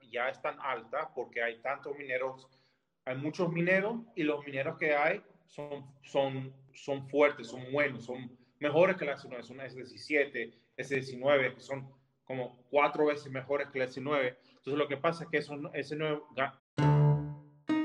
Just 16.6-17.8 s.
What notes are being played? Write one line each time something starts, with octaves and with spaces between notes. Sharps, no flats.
D2 D3
D#4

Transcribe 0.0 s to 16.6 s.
ya es tan alta porque hay tantos mineros, hay muchos mineros y los mineros que hay son, son, son fuertes, son buenos, son mejores que la S9, son S17, S19, que son como cuatro veces mejores que la S9. Entonces lo que pasa es que esos S9